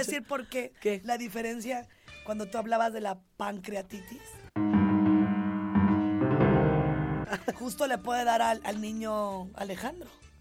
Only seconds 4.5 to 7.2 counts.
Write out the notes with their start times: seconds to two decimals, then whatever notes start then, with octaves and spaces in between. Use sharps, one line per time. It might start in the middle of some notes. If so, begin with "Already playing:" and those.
4.56 G#2
4.74 G2
4.89 G#2
5.06 G#2
5.22 G#2
5.75 G2
5.88 G#2
6.21 C3
6.31 D3
6.40 C2 C3
6.53 D#2 D#3